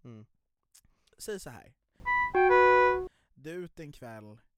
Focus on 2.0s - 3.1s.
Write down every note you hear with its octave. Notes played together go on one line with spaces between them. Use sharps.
B5
F#4 G5
B4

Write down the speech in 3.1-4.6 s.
du är ute en kväll,